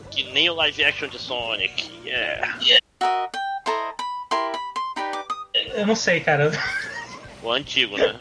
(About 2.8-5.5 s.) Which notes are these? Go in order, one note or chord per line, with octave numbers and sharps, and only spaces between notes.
F#4 A#4 D#5 E5
G5
E4 A4 C5 D#5 A#5
B5
E4 G4 A#4 C6
B5
C6
D#4 G4 B4 D5 B5
D6
D#6